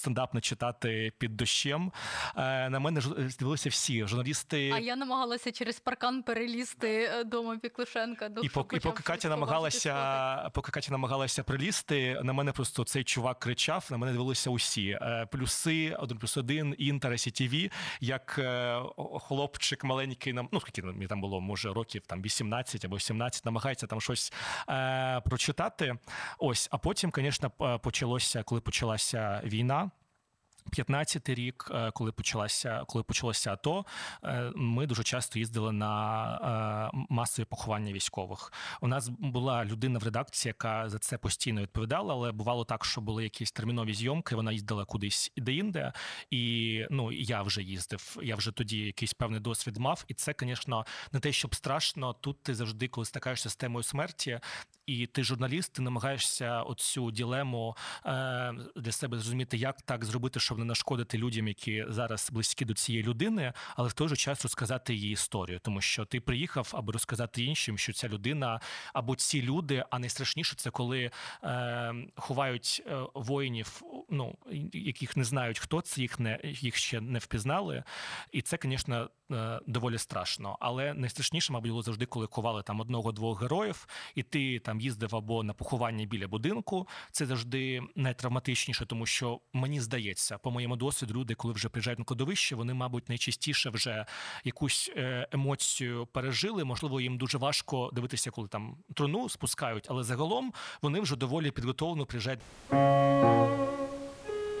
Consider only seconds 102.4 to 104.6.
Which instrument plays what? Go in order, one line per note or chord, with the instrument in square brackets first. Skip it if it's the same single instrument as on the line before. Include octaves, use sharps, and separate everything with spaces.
[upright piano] C#3 [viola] C#4
[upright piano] A#2
[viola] G#4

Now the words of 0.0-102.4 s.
стендап начитати під дощем. Е, На мене ж- дивилися всі журналісти. А я намагалася через паркан перелізти е, дома Піклушенка. до І поки, і поки Катя намагалася, поки Катя намагалася перелізти, на мене просто цей чувак кричав, на мене дивилися усі. Е, Плюси, один плюс один, Інтер, СТБ, як е, хлопчик маленький, нам, ну скільки мені там було, може, років там 18 або 17, намагається там щось е, прочитати. Ось, а потім, звісно, почалося, коли почалася війна. 15-й рік, е, коли почалася, коли почалося АТО, е, ми дуже часто їздили на е, масові поховання військових. У нас була людина в редакції, яка за це постійно відповідала, але бувало так, що були якісь термінові зйомки. Вона їздила кудись де-інде, і ну я вже їздив. Я вже тоді якийсь певний досвід мав. І це, звісно, не те, щоб страшно. Тут ти завжди, коли стикаєшся з темою смерті, і ти журналіст, ти намагаєшся оцю ділему е, для себе зрозуміти, як так зробити, щоб не нашкодити людям, які зараз близькі до цієї людини, але в той же час розказати її історію, тому що ти приїхав, аби розказати іншим, що ця людина або ці люди, а найстрашніше це коли е, ховають е, воїнів, ну яких не знають, хто це, їх не їх ще не впізнали, і це, звісно. Е, Доволі страшно, але найстрашніше, мабуть, було завжди, коли ховали там одного-двох героїв, і ти там їздив або на поховання біля будинку. Це завжди найтравматичніше, тому що мені здається, по моєму досвіду, люди, коли вже приїжджають на кладовище, вони, мабуть, найчастіше вже якусь е, емоцію пережили. Можливо, їм дуже важко дивитися, коли там труну спускають, але загалом вони вже доволі підготовлено приїжджають